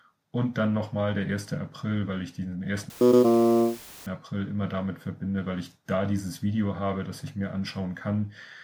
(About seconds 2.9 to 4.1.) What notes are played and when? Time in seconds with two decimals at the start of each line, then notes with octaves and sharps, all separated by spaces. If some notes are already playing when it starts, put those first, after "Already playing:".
3.01 B2
3.12 B2
3.24 A#2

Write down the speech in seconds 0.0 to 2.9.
Und dann nochmal der 1. April, weil ich diesen 1.